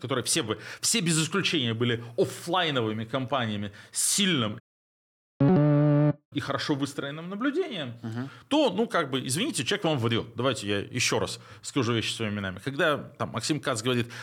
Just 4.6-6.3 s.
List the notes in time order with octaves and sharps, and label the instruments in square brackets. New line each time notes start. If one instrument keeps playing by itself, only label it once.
[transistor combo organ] C#3
F#3
D3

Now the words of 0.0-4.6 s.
которые все, бы, все без исключения были офлайновыми кампаниями с сильным